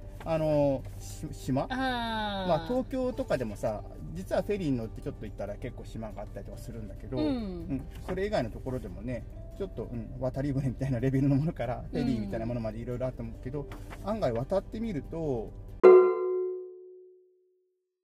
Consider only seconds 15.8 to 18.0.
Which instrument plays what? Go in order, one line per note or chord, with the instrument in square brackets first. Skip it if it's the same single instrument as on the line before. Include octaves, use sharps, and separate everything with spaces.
[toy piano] F#4 A4 B4 F#5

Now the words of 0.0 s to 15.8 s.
あのし島？まあ、東京とかでもさ実はフェリーに乗ってちょっと行ったら結構島があったりとかするんだけど、うん。それ以外のところでもねちょっと、うん、渡り船みたいなレベルのものからフェリーみたいなものまでいろいろあると思うけど、案外渡ってみると、